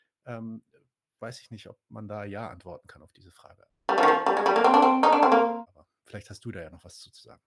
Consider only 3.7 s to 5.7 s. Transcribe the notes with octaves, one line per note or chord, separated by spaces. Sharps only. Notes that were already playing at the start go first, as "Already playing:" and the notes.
G3
F3
D#3
F3
G3
G#3
G3
A#3
C4
D4
C4
D#4
D4
C4
A#3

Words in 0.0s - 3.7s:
ähm, weiß ich nicht, ob man da ja antworten kann auf diese Frage.